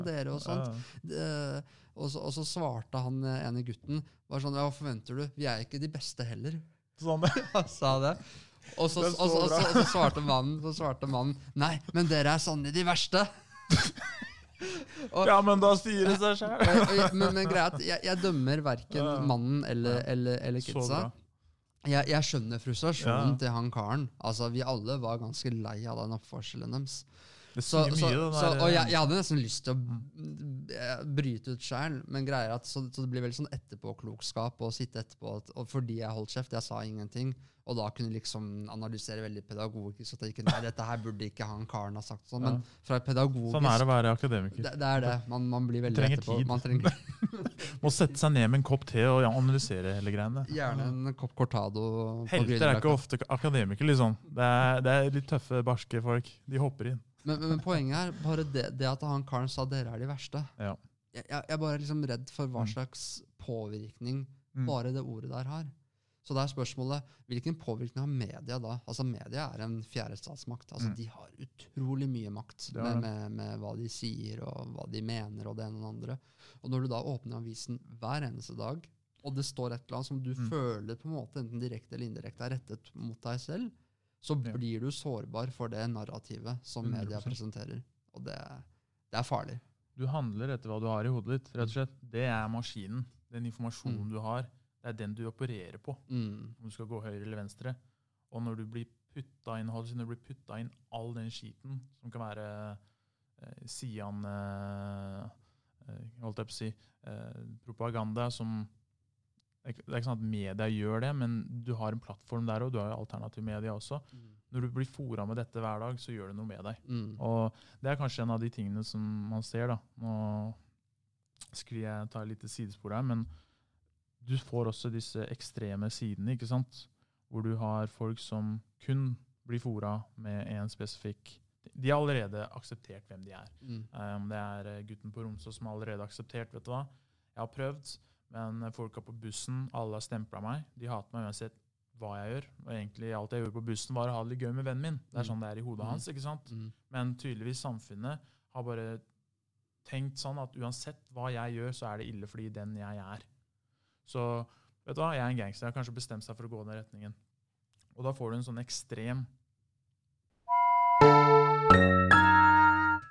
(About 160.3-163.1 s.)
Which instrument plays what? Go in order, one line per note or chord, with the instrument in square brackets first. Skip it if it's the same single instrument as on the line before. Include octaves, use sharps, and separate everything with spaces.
[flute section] F5 B5
[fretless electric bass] D3 [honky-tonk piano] A4
[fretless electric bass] F#2 [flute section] C#5 [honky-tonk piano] E6 A#6
[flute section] D#4 A#5 F6 [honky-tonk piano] E6 G#6